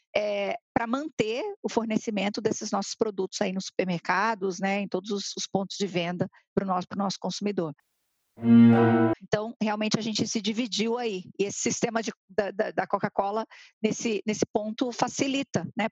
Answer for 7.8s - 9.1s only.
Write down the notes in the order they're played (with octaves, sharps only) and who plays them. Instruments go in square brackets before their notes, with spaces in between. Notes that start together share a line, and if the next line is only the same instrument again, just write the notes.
[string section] A#2 A#3
[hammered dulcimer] E4 F#5 G5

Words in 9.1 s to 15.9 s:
Então, realmente a gente se dividiu aí. E esse sistema de, da, da Coca-Cola, nesse, nesse ponto, facilita, né?